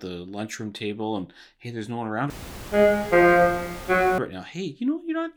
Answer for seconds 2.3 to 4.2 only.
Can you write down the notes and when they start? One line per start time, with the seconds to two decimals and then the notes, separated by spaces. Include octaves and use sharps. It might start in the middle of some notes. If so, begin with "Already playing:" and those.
2.73 G#3
3.12 F3
3.89 F#3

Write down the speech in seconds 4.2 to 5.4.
right now. Hey, you know, you're not